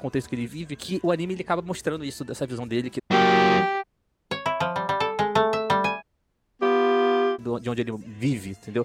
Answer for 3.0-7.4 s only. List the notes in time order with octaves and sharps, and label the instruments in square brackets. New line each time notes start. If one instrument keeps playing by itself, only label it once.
[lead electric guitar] F#3 A#3 [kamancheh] G4
[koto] C#5
E4
F3
G3
G3
A4
G#3
A3
E5
G3
G#5
[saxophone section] B3 F4 G4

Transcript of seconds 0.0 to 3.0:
contexto que ele vive, que o anime ele acaba mostrando isso, dessa visão dele, que